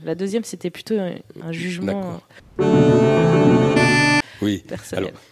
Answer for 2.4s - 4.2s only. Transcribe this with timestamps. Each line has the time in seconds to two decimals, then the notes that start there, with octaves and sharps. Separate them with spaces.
2.59 D3 F#3 A3
2.73 B2 D3
2.88 B2
3.03 C3
3.17 C3 E3
3.32 D3 F#3
3.41 C3
3.47 B2 D3
3.61 C3
3.76 B2 D3 D4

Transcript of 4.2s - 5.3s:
oui. personnel.